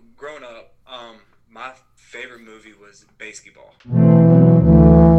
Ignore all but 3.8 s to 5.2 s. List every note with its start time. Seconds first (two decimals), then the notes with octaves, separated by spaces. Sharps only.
3.92 B2 E3 A3 C4
4.27 B2 F#3 C4
4.64 D2 D3 E3 F#3 A3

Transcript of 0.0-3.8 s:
Growing up, um, my favorite movie was Basketball.